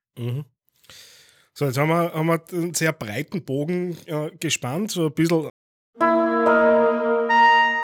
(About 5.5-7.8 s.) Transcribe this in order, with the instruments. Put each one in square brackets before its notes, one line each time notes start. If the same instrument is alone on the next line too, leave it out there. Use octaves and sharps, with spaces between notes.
[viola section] A#3 [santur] E4
[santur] A#4 D#5
[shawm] A#5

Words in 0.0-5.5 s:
Mhm. So, jetzt haben wir, haben wir einen sehr breiten Bogen äh, gespannt, so ein bisschen